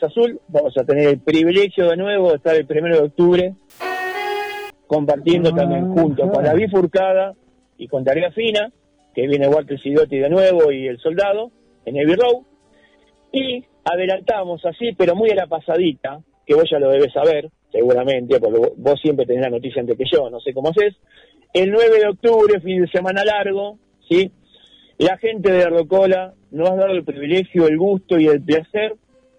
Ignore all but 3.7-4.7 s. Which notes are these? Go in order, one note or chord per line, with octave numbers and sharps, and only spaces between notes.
F#4
G#4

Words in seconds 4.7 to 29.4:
compartiendo también junto con la bifurcada y con Tarea Fina, que viene Walter Sidotti de nuevo y el soldado en Heavy Row. Y adelantamos así, pero muy a la pasadita, que vos ya lo debes saber, seguramente, porque vos, siempre tenés la noticia antes que yo, no sé cómo haces. El 9 de octubre, fin de semana largo, ¿sí? La gente de Rocola nos ha dado el privilegio, el gusto y el placer